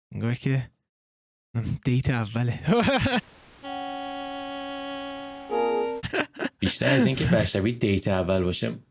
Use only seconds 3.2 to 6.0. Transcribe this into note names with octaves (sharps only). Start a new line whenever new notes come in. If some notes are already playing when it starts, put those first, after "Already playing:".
C#4 F#5 G5
A#3 C4 F4 G#4 A#4 D5 A5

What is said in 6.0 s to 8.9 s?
بیشتر از اینکه برشبی دیت اول باشه